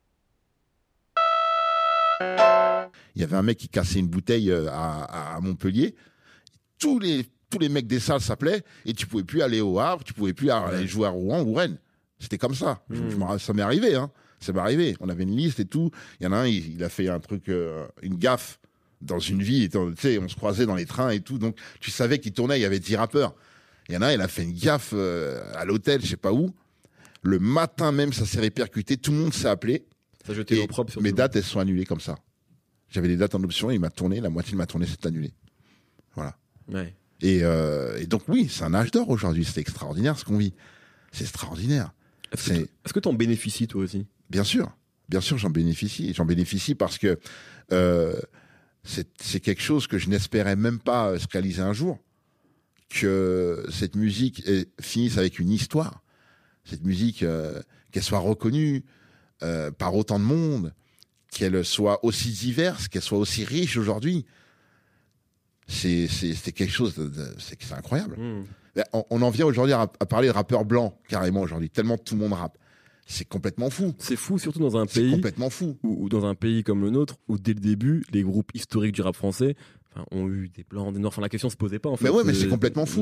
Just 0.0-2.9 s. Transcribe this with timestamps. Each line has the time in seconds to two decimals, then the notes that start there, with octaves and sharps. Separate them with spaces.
1.17 E5
2.20 F#3
2.38 C5 E5 A5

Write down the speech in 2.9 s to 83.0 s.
Il y avait un mec qui cassait une bouteille euh, à, à Montpellier. Tous les, tous les mecs des salles s'appelaient et tu pouvais plus aller au Havre, tu pouvais plus aller jouer à Rouen ou Rennes. C'était comme ça. Je- Mm. je me- ça m'est arrivé, hein. Ça m'est arrivé. On avait une liste et tout. Il y en a un, il, il a fait un truc, euh, une gaffe dans une dans- Tu sais, on se croisait dans les trains et tout. Donc, tu savais qu'il tournait. Il y avait 10 rappeurs. Il y en a un, il a fait une gaffe euh, à l'hôtel, je sais pas où. Le matin même, ça s'est répercuté. Tout le monde s'est appelé. Ça jetait Et l'eau propre sur mes dates, elles sont annulées comme ça. J'avais des dates en option, il m'a tourné, la moitié de ma tournée s'est annulée. Voilà. Ouais. Et, euh, et donc oui, c'est un âge d'or aujourd'hui. C'est extraordinaire ce qu'on vit. C'est extraordinaire. Est-ce que C'est- t- est-ce que t'en bénéficies toi aussi? Bien sûr, bien sûr, j'en bénéficie. J'en bénéficie parce que euh, c'est quelque chose que je n'espérais même pas euh, se réaliser un jour. Que cette musique est- finisse avec une histoire. Cette musique, euh, qu'elle soit reconnue euh, par autant de monde, qu'elle soit aussi diverse, qu'elle soit aussi riche aujourd'hui. C'est c'est c'est quelque chose c'est c'est incroyable. Hmm. Ben, On, on en vient aujourd'hui à, à parler de rappeurs blancs carrément aujourd'hui, tellement tout le monde rappe. C'est complètement fou. C'est fou, surtout dans un C'est pays complètement fou. ou, dans un pays comme le nôtre, où dès le début, les groupes historiques du rap français ont eu des blancs, des noirs. Enfin, la question se posait pas en fait. Mais ouais, mais Euh, c'est complètement fou.